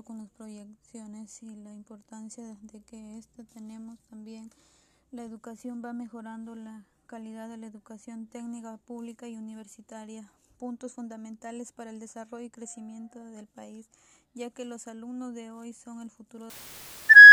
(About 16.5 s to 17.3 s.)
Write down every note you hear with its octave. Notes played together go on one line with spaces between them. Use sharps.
A6
G#6